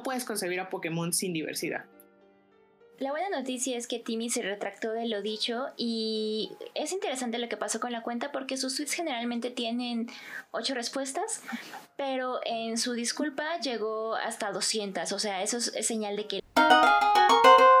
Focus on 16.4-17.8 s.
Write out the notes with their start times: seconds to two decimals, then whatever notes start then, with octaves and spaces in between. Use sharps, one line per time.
16.56 D#4 F5
16.70 D#5 F#5
16.83 G#4 F5
17.01 G#4
17.15 F#4 G#5
17.29 A#4 C#6
17.44 C5 F#5
17.58 C5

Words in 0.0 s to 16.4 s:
puedes concebir a Pokémon sin diversidad. La buena noticia es que Timmy se retractó de lo dicho y es interesante lo que pasó con la cuenta porque sus tweets generalmente tienen 8 respuestas, pero en su disculpa llegó hasta 200, o sea, eso es señal de que